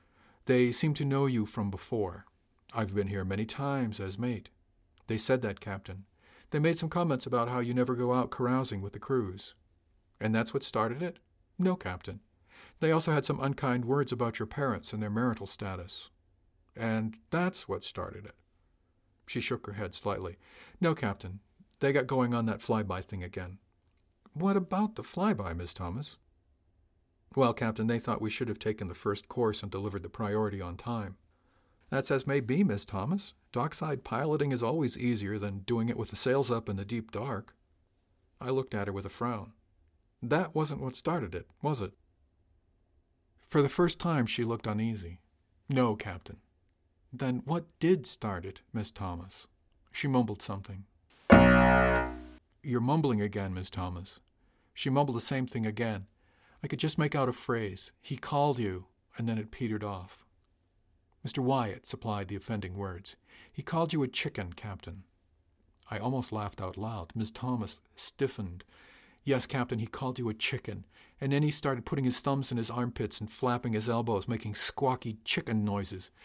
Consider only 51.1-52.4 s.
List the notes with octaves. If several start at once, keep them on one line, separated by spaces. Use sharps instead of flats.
B1 C#5